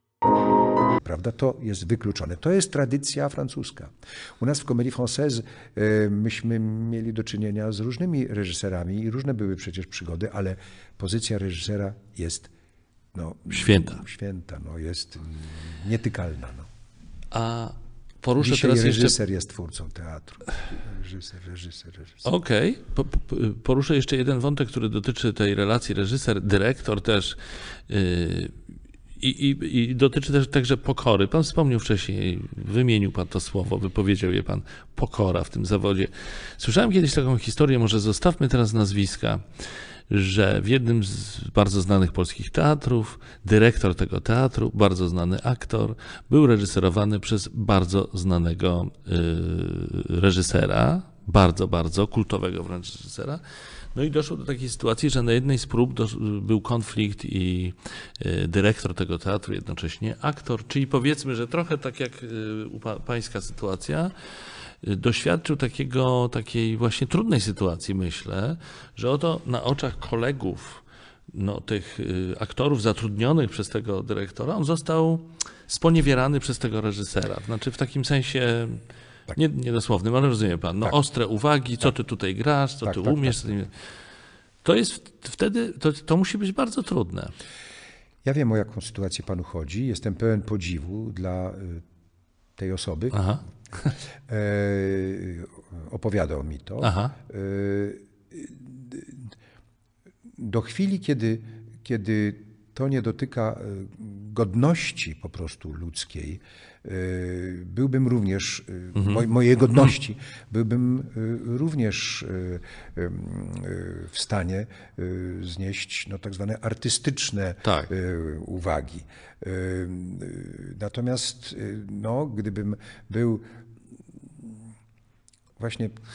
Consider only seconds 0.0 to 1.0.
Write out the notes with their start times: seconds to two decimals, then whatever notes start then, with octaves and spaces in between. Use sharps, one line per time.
0.22 B2 G#3 C4 D#4 A#5
0.50 A#5
0.77 B2 G#3 C4 E4 B5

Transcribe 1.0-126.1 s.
prawda? To jest wykluczone. To jest tradycja francuska. U nas w Comédie Française e, myśmy mieli do czynienia z różnymi reżyserami i różne były przecież przygody, ale pozycja reżysera jest no, święta. Święta, no, jest nietykalna. No. A poruszę Dzisiaj teraz reżyser jeszcze... jest twórcą teatru. Reżyser, reżyser, reżyser. Okej. Okay. Po, po, poruszę jeszcze jeden wątek, który dotyczy tej relacji reżyser-dyrektor też. Yy i, i, I, dotyczy też także pokory. Pan wspomniał wcześniej, wymienił Pan to słowo, wypowiedział je Pan, pokora w tym zawodzie. Słyszałem kiedyś taką historię, może zostawmy teraz nazwiska, że w jednym z bardzo znanych polskich teatrów, dyrektor tego teatru, bardzo znany aktor, był reżyserowany przez bardzo znanego yy, reżysera, bardzo, bardzo kultowego wręcz reżysera, no i doszło do takiej sytuacji, że na jednej z prób był konflikt i e, dyrektor tego teatru, jednocześnie aktor, czyli powiedzmy, że trochę tak jak e, pańska sytuacja, doświadczył takiego, takiej właśnie trudnej sytuacji, myślę, że oto na oczach kolegów, no, tych aktorów zatrudnionych przez tego dyrektora, on został sponiewierany przez tego reżysera. Znaczy w takim sensie tak. Nie, niedosłownym, ale rozumie pan. No, tak. Ostre uwagi, co tak. ty tutaj grasz, co tak, ty tak, umiesz. Tak. To jest wtedy, to, to musi być bardzo trudne. Ja wiem, o jaką sytuację panu chodzi. Jestem pełen podziwu dla y, tej osoby. Aha. E, opowiadał mi to. Aha. E, do chwili, kiedy, kiedy to nie dotyka y, godności po prostu ludzkiej, byłbym również, mhm. mojej godności, byłbym również w stanie znieść no, tak zwane artystyczne tak. uwagi. Natomiast no, gdybym był właśnie,